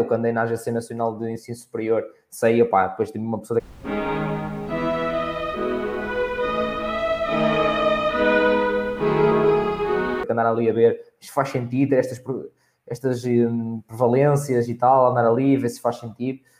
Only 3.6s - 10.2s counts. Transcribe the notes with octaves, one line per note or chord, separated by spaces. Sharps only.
D#3 G#3 C#4
E3 B3 E4 E5
D#5
G#3 B3 E4 F#4
B4
E3 A3 C#4 E4 D#5
E5
D#3 A3 C#4 E4 D#5
G#3 B3 D#4 B4
D#3 F#3 A3 E4 G#4
G#4
F#3 B3 D#4 F#4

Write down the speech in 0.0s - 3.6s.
Eu, quando andei na Agência Nacional de Ensino Superior, sei, opá, depois tive uma pessoa